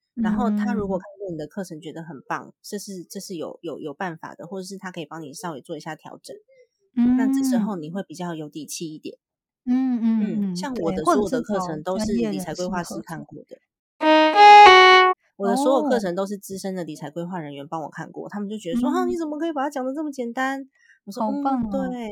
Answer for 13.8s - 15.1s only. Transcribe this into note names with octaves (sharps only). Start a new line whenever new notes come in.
D#4
G#4
F#4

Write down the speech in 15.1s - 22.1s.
我的所有课哦程都是资深的理财规划人员帮我看过，他们就觉得说：“嗯啊，你怎么可以把它讲的这么简单？”我说：“好嗯，对。”